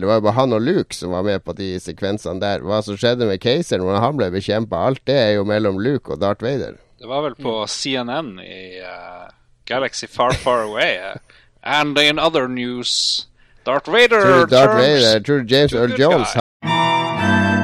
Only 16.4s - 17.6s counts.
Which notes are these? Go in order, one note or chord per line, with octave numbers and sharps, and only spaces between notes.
B2 E3 A#5 D6
G2 A#3 E4 A5 G6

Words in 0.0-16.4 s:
Det var jo bare han og Luke som var med på de sekvensene der. Hva som skjedde med keiseren, hvordan han ble bekjempa, alt det er jo mellom Luke og Darth Vader. Det var vel på CNN i eh, Galaxy Far Far Away. eh. And in other news Darth Vader Tror du Darth turns- Vader, tror du James Earl Jones guy.